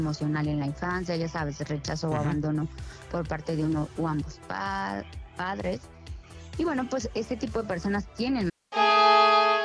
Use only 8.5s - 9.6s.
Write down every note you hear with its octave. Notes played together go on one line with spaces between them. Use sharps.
A3 G#4